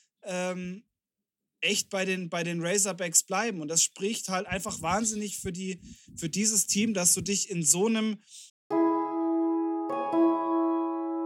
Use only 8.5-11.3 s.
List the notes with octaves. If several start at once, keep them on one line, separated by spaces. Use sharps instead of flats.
E4 G#4
C#5 G#5
E4